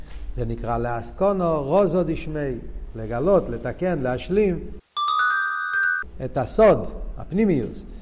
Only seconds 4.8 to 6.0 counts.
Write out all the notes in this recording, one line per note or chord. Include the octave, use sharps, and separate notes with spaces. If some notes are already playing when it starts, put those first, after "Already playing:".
D6
D#6
F#6
G6
G6
F#6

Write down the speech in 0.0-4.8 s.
זה נקרא להסקונו רוזו דשמי, לגלות, לתקן, להשלים